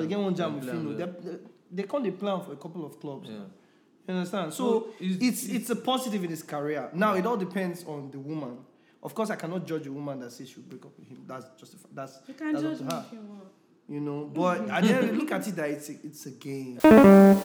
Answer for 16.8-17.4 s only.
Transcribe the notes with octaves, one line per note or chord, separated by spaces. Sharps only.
D#4
A3
C#4
G3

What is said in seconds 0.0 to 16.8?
They get one jam with Phyno. They, they, they can't they plan for a couple of clubs. Yeah. You understand? So So, is- it's is- it's a positive in his career. Now it all depends on the woman. Of course, I cannot judge a woman that says she'll break up with him. That's just a, that's you can that's judge up to her. if you want. You know, but mm-hmm. I the end, look at it that it's a, it's a game.